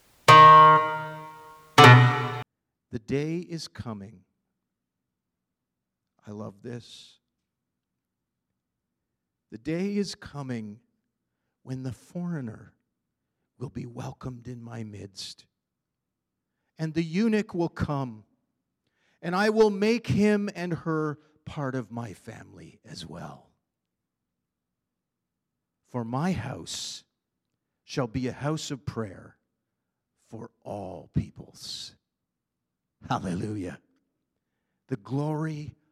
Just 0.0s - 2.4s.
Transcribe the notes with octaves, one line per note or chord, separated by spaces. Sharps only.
D#3
D3
B2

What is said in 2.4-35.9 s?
The day is coming. I love this. The day is coming when the foreigner will be welcomed in my midst. And the eunuch will come, and I will make him and her part of my family as well. For my house shall be a house of prayer for all peoples. Hallelujah. The glory